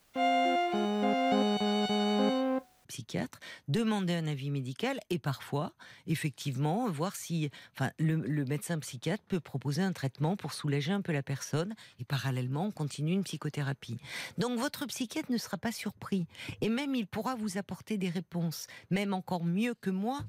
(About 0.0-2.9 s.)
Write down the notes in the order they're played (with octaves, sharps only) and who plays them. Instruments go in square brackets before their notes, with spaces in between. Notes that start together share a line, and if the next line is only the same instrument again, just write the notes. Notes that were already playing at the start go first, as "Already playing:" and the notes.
[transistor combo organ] C4 [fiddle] F5
[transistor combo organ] F4
[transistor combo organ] G#3 [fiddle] F#5
[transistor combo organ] C4 [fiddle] F5
[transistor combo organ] G#3 [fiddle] F#5
[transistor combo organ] G#3
G#3
C4